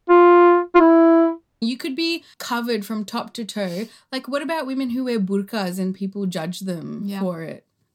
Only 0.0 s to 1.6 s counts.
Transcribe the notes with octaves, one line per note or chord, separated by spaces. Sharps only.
F4
F4
E4